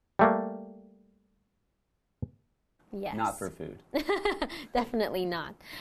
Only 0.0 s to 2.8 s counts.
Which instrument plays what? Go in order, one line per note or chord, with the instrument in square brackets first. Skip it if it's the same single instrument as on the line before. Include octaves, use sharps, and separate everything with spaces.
[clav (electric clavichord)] G3 A3 A#3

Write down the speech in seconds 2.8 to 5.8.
Yes. Not for food. Definitely not.